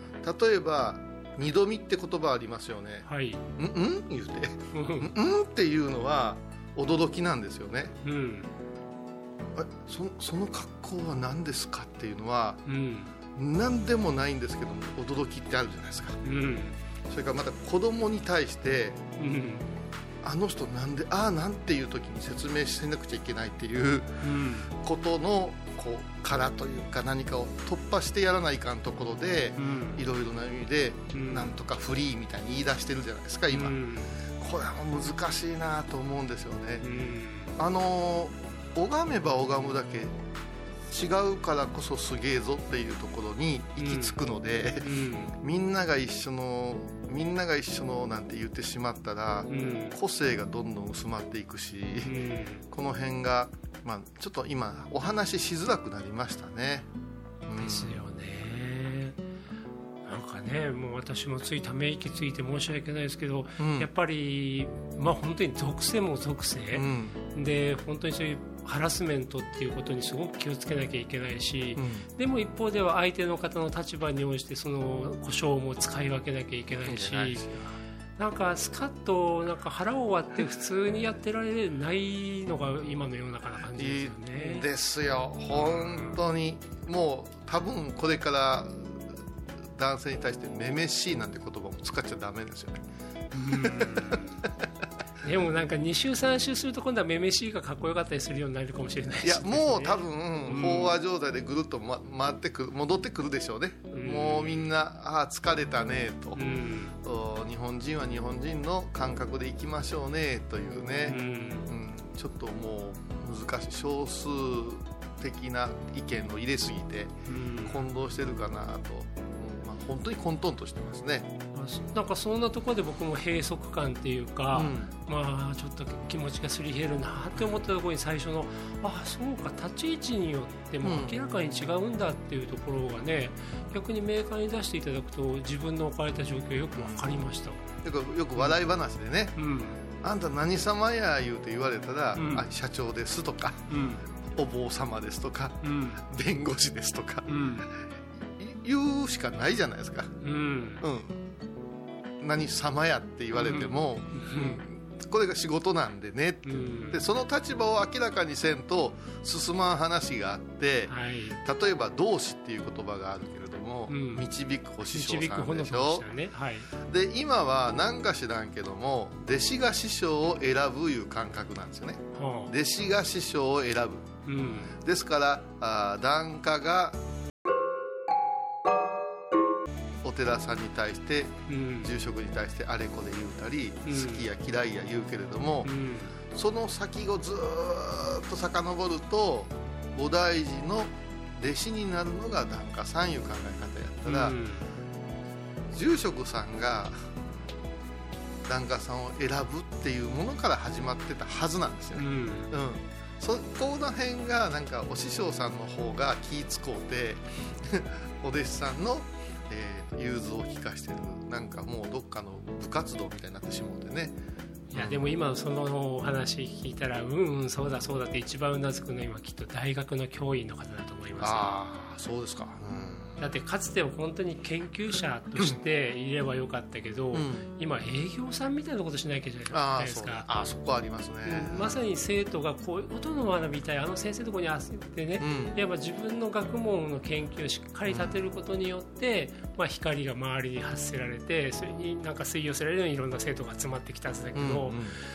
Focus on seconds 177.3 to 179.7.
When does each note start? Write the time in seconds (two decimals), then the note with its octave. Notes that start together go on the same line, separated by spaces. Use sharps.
177.45 G4 G#4 B4 C5
178.08 G5 G#5
178.65 G#4 B4 D5 F#5 A#5 D6
179.32 E4 G4 G#4 C5